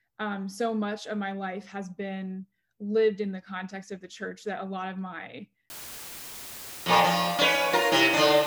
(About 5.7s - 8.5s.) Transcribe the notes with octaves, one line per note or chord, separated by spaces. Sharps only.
F2 A#2
F3
C#4 B4
F4 A#4
C3 E4
D3 D4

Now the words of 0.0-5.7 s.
um, so much of my life has been lived in the context of the church that a lot of my